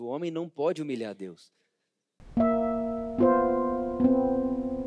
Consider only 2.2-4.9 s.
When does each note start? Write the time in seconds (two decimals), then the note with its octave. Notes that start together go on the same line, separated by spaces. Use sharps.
2.37 A#3 E5
3.18 B3 F4 C5
4.00 B3 C4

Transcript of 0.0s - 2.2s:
O homem não pode humilhar Deus.